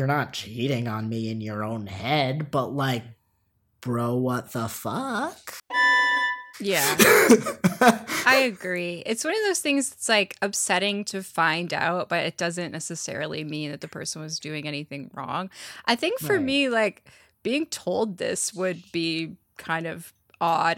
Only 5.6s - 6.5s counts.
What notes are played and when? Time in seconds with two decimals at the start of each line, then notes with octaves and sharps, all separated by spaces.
5.72 B5 A6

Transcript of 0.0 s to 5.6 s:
You're not cheating on me in your own head, but like, bro, what the fuck?